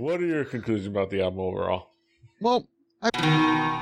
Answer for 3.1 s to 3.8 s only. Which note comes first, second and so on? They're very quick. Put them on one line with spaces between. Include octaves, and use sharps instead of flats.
B2 F3 D#3